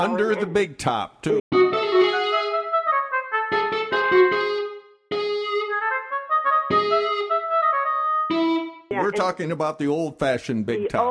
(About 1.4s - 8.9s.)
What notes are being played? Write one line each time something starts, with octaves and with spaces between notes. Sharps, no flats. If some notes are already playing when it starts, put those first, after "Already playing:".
F#4 D#5
D#5
A4 E5
G#4
F#4 E5
G#4
F#5
E5
E5
E5
D#5
C#5
C5
A4
G#4 A4
A4
G#4 C5
F#4
G#4
G#4
G#4
A4
C5
C#5
D#5
C#5
D#5
G#4 D#5
E5
E5
E5
D#5
C#5
D#5
E4